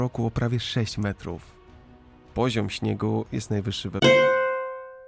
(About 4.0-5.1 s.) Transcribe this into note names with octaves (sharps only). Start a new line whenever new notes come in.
C5 F#5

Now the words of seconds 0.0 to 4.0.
roku o prawie 6 metrów. Poziom śniegu jest najwyższy we